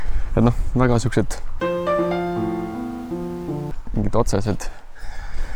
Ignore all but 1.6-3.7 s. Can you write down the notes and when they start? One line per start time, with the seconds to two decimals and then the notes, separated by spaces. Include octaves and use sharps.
1.61 F3 C5
1.87 D5
1.98 F3
2.11 F5
2.36 A2
2.74 B3
3.11 F3
3.48 D3